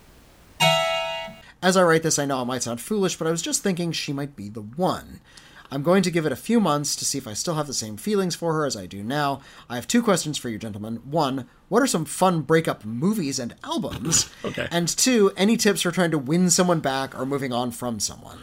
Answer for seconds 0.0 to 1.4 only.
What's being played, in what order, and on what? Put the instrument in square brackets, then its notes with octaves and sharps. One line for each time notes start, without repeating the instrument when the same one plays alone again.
[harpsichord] E5 F#5 G#5 A#5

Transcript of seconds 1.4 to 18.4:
As I write this, I know it might sound foolish, but I was just thinking she might be the one. I'm going to give it a few months to see if I still have the same feelings for her as I do now. I have two questions for you, gentlemen. One, what are some fun breakup movies and albums? Okay. And two, any tips for trying to win someone back or moving on from someone?